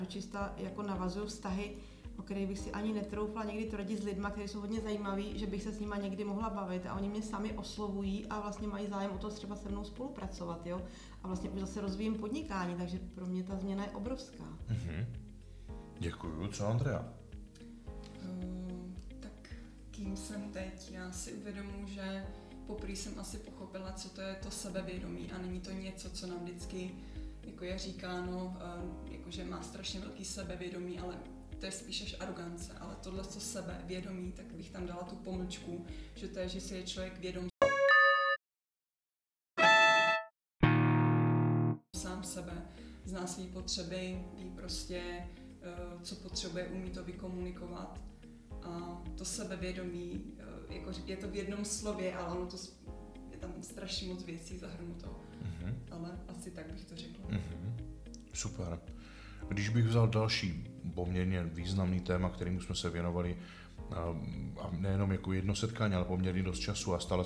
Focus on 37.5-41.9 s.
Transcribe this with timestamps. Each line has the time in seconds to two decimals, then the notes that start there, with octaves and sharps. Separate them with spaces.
37.62 C#5
37.89 D#6 A6
39.58 E5 A5
40.63 A#2 D#3